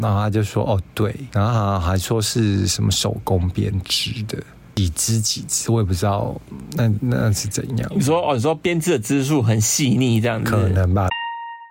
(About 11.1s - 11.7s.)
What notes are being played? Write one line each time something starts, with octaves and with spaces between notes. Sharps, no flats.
A#5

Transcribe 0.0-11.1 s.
然后他就说：“哦，对。”然后他还说是什么手工编织的，几只几只，我也不知道那那是怎样。你说哦，你说编织的支数很细腻这样子，可能吧？